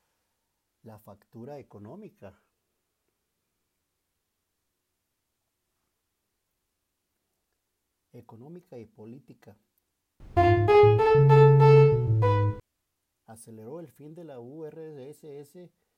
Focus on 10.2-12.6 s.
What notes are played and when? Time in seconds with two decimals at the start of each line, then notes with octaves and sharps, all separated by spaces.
10.36 F#2 F4
10.47 G#2
10.57 G#2
10.68 G#4
10.83 A2
10.99 A4
11.15 C#3
11.30 A4
11.61 A4
11.92 B2
12.07 A2
12.22 G#2 B4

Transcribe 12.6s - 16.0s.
Aceleró el fin de la URSS e